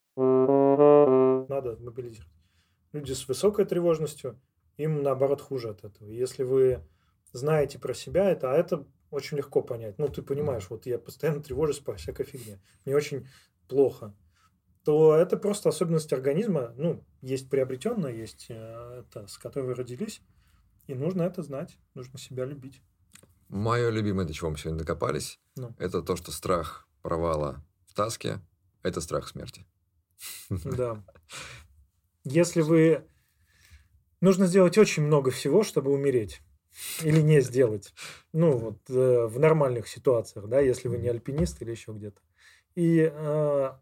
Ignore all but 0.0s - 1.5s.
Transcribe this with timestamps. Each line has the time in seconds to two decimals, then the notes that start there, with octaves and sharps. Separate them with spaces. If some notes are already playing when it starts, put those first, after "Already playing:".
0.18 C3
0.48 C#3
0.77 D3
1.06 C3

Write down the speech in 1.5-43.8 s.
надо мобилизировать. Люди с высокой тревожностью, им наоборот хуже от этого. Если вы знаете про себя это, а это очень легко понять. Ну, ты понимаешь, вот я постоянно тревожусь по всякой фигне. Мне очень плохо. То это просто особенность организма. Ну, есть приобретенная, есть э, это, с которой вы родились. И нужно это знать. Нужно себя любить. Мое любимое, до чего мы сегодня докопались, Ну. это то, что страх провала в таске– это страх смерти. Да. Если вы... Нужно сделать очень много всего, чтобы умереть. Или не сделать. Ну, вот э, в нормальных ситуациях, да, если вы не альпинист или еще где-то. И э,